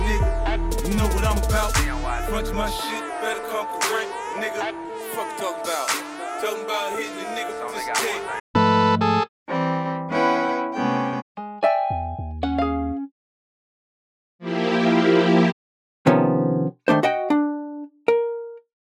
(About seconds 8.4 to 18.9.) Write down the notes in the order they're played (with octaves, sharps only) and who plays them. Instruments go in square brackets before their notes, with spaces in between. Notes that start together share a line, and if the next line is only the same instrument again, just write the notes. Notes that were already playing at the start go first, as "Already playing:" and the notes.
[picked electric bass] G#2 F3 A3 [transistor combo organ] A4 B4
[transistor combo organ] G#4 A4
[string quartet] E3 G3 C4
B3 C#4 E4 B4 F#5 G5
C3 A3 B3 C#4 G5
[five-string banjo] G#3
[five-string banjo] D5 E5 G5 [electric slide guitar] G#5
[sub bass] E2
D#2
[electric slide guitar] C#4 [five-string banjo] F#5
[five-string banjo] G#4 F5
[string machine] F3 A#3 E4 G4
[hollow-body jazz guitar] C3 D#3 F3 B3 C#4
D#3 A3 D4 C5
F#4 D#5 F#5 G5
D4
A#4